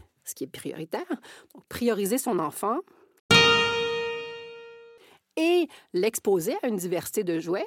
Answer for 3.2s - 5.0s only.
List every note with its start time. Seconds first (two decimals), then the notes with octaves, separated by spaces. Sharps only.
3.31 A#4 D#5